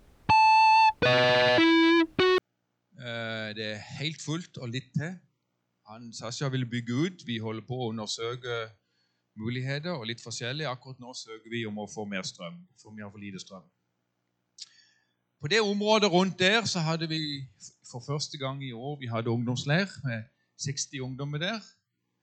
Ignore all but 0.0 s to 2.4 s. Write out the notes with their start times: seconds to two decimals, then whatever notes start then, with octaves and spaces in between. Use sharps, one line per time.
0.30 A5
1.03 B4 D#5
1.58 E4
2.20 F#4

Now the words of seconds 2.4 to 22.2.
Eh, det er helt fullt og litt til. Han, Sasha vil bygge ut. Vi holder på å undersøke muligheter og litt forskjellig. Akkurat nå søker vi om å få mer strøm, for vi har for lite strøm. På det området rundt der så hadde vi for første gang i år vi hadde ungdomsleir med 60 ungdommer der.